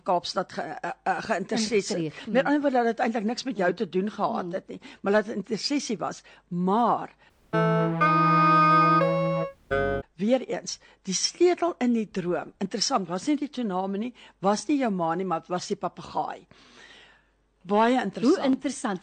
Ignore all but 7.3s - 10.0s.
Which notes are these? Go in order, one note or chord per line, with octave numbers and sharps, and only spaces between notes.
E3 A3
D#4
C#5
G1 C#3